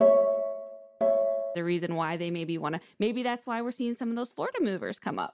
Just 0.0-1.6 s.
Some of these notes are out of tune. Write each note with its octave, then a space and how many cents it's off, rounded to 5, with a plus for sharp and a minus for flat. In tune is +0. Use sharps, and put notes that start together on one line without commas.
C#5 +0 E5 -5
C#5 +0 E5 +10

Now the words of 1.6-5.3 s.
a reason why they maybe want to, maybe that's why we're seeing some of those Florida movers come up.